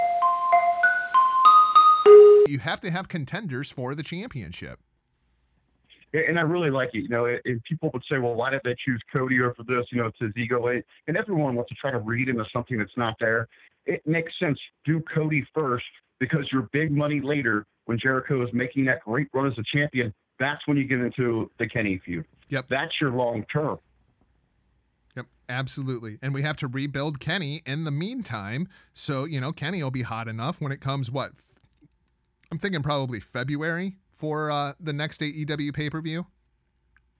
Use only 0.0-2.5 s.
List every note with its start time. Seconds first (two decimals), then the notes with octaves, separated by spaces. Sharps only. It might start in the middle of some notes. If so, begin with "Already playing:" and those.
Already playing: F5
0.22 C6
0.52 F5
0.83 F#6
1.14 C6
1.45 D#6
1.75 D#6
2.06 G#4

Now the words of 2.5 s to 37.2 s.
You have to have contenders for the championship. And I really like it. You know, and people would say, well, why did they choose Cody over this? You know, it's his ego. And everyone wants to try to read into something that's not there. It makes sense. Do Cody first because your big money later when Jericho is making that great run as a champion, that's when you get into the Kenny feud. Yep. That's your long term. Yep, absolutely. And we have to rebuild Kenny in the meantime. So, you know, Kenny will be hot enough when it comes, what? I'm thinking probably February for uh, the next AEW pay per view.